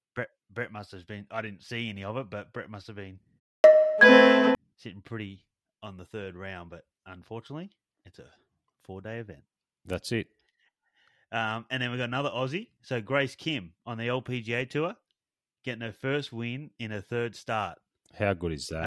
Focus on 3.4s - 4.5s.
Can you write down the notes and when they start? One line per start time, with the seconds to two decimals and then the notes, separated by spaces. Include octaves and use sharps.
3.64 D#5
4.01 A3 C4 B4 G#6